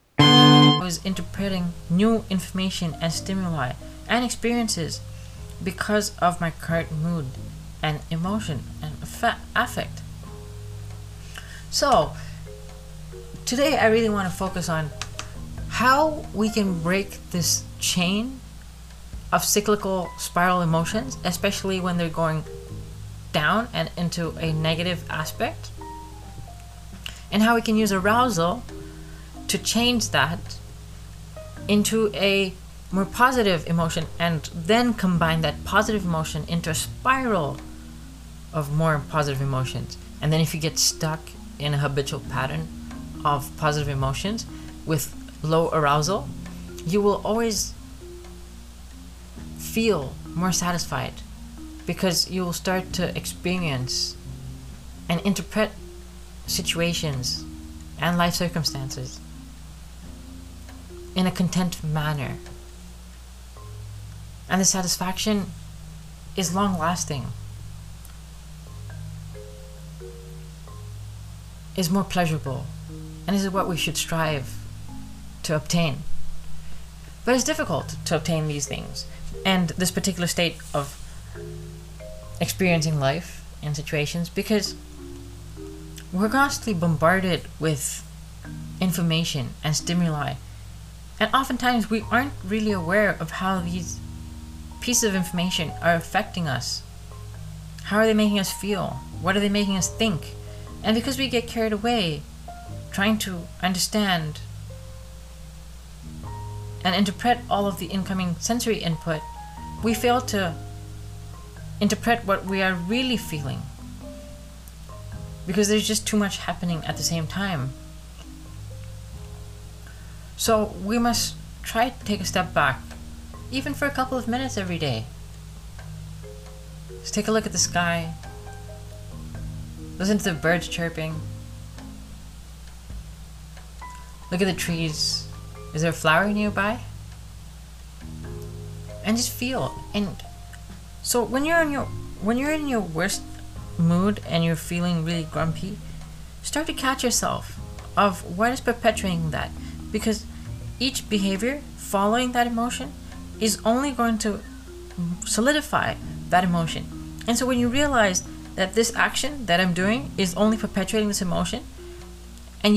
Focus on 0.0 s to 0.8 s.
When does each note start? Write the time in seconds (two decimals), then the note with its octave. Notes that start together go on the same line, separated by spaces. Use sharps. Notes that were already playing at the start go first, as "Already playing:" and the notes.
0.19 D3 B3 C6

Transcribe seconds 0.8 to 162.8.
was interpreting new information and stimuli and experiences because of my current mood and emotion and affect. So, today I really want to focus on how we can break this chain of cyclical spiral emotions, especially when they're going down and into a negative aspect, and how we can use arousal to change that into a more positive emotion and then combine that positive emotion into a spiral of more positive emotions. And then if you get stuck in a habitual pattern of positive emotions with low arousal, you will always feel more satisfied because you will start to experience and interpret situations and life circumstances in a content manner. And the satisfaction is long lasting, is more pleasurable, and is what we should strive to obtain. But it's difficult to obtain these things. And this particular state of experiencing life and situations because we're constantly bombarded with information and stimuli. And oftentimes we aren't really aware of how these pieces of information are affecting us. How are they making us feel? What are they making us think? And because we get carried away trying to understand and interpret all of the incoming sensory input, we fail to interpret what we are really feeling. Because there's just too much happening at the same time. So we must try to take a step back, even for a couple of minutes every day. Just take a look at the sky, listen to the birds chirping, look at the trees, is there a flower nearby? And just feel. And so when you're in your when you're in your worst mood and you're feeling really grumpy, start to catch yourself of what is perpetuating that. Because each behavior following that emotion is only going to solidify that emotion. And so when you realize that this action that I'm doing is only perpetuating this emotion, and